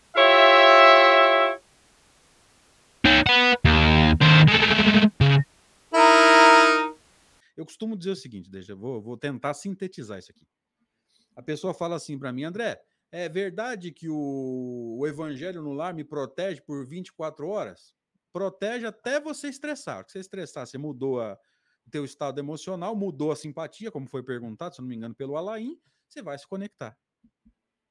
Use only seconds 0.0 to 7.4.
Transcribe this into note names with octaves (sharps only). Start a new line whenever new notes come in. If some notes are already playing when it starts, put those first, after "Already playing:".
E4 F4 G4 C#5 E5
D#4 C#5
B4 F#5
D#2
D#2 C5
G#3 A3
C#3
D#4 E4 A#4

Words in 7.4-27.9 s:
Eu costumo dizer o seguinte, deixa, vou, vou tentar sintetizar isso aqui. A pessoa fala assim para mim, André, é verdade que o, o, evangelho no lar me protege por 24 horas? Protege até você estressar. Se você estressar, você mudou a, o teu estado emocional, mudou a simpatia, como foi perguntado, se não me engano, pelo Alain, você vai se conectar.